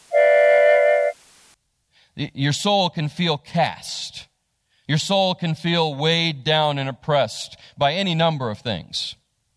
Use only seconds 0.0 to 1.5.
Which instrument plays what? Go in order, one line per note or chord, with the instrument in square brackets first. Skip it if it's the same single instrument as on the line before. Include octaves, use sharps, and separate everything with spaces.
[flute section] B4 D5 E5 F5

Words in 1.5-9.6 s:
Your soul can feel cast. Your soul can feel weighed down and oppressed by any number of things.